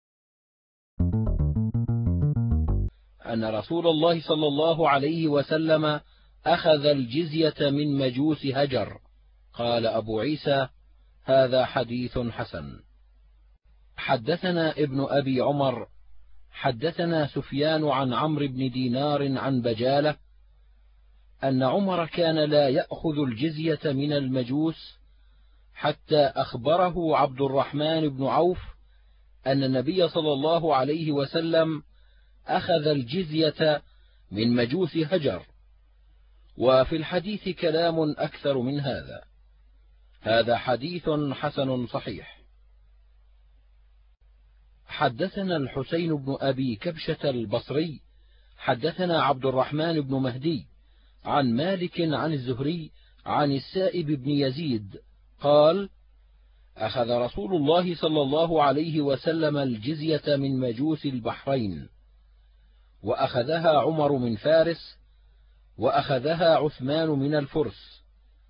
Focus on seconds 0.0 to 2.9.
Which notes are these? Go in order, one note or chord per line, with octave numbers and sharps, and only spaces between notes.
F2
A2
E1
D2
A2
A#2
A#2
F2
D3
A#2
D#2
G1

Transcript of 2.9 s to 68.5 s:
أن رسول الله صلى الله عليه وسلم أخذ الجزية من مجوس هجر. قال أبو عيسى هذا حديث حسن. حدثنا ابن أبي عمر حدثنا سفيان عن عمرو بن دينار عن بجالة أن عمر كان لا يأخذ الجزية من المجوس حتى أخبره عبد الرحمن بن عوف أن النبي صلى الله عليه وسلم أخذ الجزية من مجوس هجر. وفي الحديث كلام أكثر من هذا. هذا حديث حسن صحيح. حدثنا الحسين بن أبي كبشة البصري حدثنا عبد الرحمن بن مهدي عن مالك عن الزهري عن السائب بن يزيد قال أخذ رسول الله صلى الله عليه وسلم الجزية من مجوس البحرين وأخذها عمر من فارس وأخذها عثمان من الفرس.